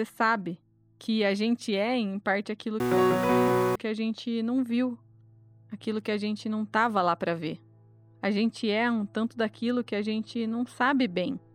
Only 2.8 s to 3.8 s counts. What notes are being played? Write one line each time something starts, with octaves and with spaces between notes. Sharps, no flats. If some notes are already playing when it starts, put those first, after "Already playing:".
Already playing: B2
F#3
C#5
F#3
B4
B2
B2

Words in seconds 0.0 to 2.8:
sabe que a gente é, em parte, aquilo